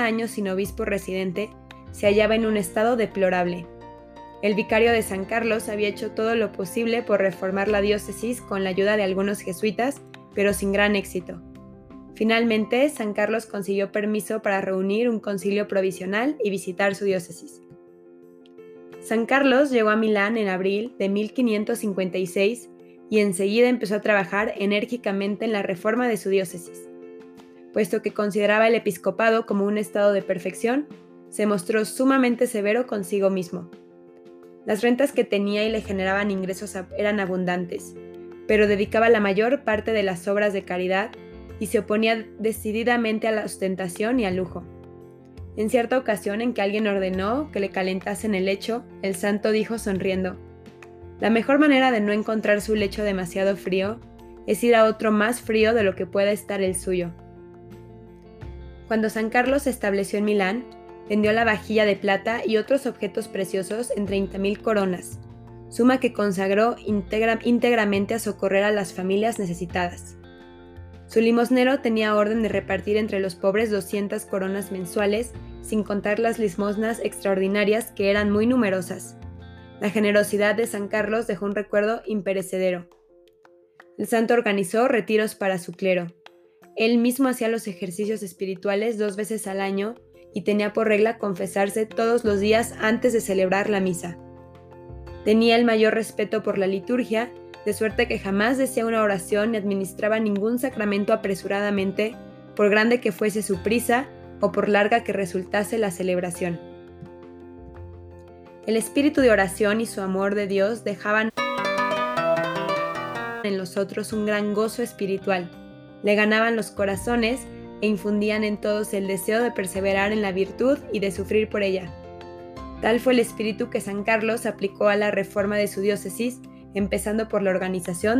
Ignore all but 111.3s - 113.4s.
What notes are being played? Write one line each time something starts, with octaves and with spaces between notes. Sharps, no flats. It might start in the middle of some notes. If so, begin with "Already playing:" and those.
B3 C#5
G3
D5
B3
D#5
B3
E3 E5
E3
C5
G3
D5
E3
B2 D5
A#3